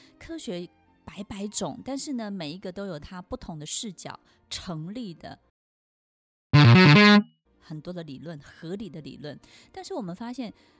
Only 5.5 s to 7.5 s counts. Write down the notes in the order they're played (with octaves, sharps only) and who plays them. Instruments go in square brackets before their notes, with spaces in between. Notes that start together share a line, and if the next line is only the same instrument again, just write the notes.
[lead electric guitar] D3
A#2
F#3
D3
G#3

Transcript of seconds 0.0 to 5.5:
科学百百种，但是呢，每一个都有它不同的视角成立的。